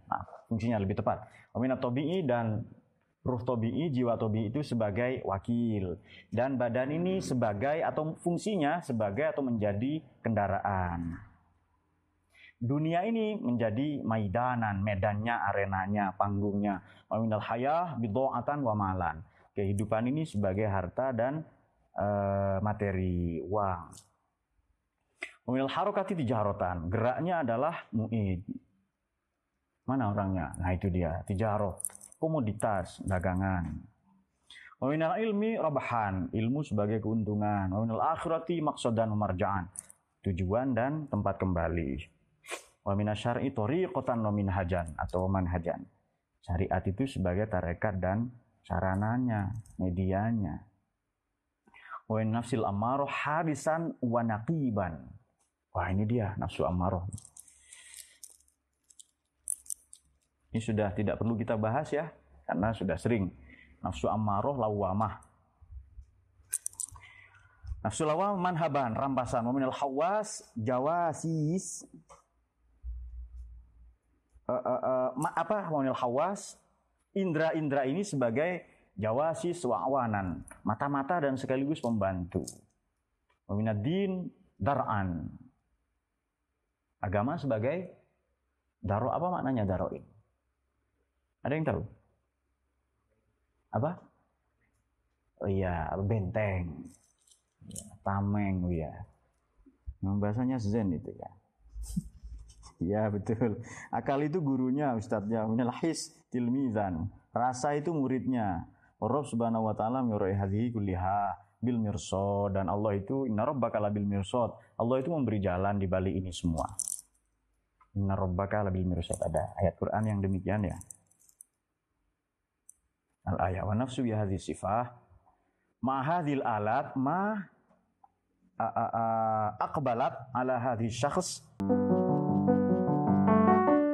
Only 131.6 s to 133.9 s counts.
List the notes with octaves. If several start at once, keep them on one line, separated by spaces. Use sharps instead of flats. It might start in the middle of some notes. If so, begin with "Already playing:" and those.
Already playing: G2
B3
F#3
D3
G2
B3
F#3
D3
G2
A3
F#4
D4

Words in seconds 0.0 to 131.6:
Nah, fungsinya lebih tepat. Waminat tobi'i dan ruh tobi'i, jiwa tobi'i itu sebagai wakil. Dan badan ini sebagai atau fungsinya sebagai atau menjadi kendaraan. Dunia ini menjadi maidanan, medannya, arenanya, panggungnya. Waminal hayah bido'atan wa malan. Kehidupan ini sebagai harta dan uh, materi, uang. Waminal harokati tijarotan. Geraknya adalah mu'id. Mana orangnya? Nah itu dia, tijarot. Komoditas, dagangan. Waminal ilmi rabahan. Ilmu sebagai keuntungan. Waminal akhirati maksudan marja'an. Tujuan dan tempat kembali. Wa minasyar'i tariqatan wa minhajan atau manhajan. Syariat itu sebagai tarekat dan sarananya, medianya. Wa nafsil amaroh harisan wa naqiban. Wah ini dia nafsu amaroh. Ini sudah tidak perlu kita bahas ya, karena sudah sering. Nafsu amaroh lawamah. Nafsu lawamah manhaban, rampasan. Wa minal hawas jawasis. Uh, uh, uh, apa? Monil hawas. Indra-indra ini sebagai jawasi swawanan mata-mata dan sekaligus pembantu. Waminadin dar'an. Agama sebagai daro apa maknanya daro ini ada yang tahu apa oh iya benteng ya, tameng iya bahasanya zen itu ya Ya betul. Akal itu gurunya ustadznya. Minal his tilmizan. Rasa itu muridnya. Rabb subhanahu wa ta'ala mirai hadhihi kulliha bil mirsad dan Allah itu inna rabbaka labil mirsad. Allah itu memberi jalan di balik ini semua. Inna rabbaka labil mirsad ada ayat Quran yang demikian ya. Al ayat wa nafsu bi hadhihi sifah ma hadhil alat ma aqbalat ala hadhihi syakhs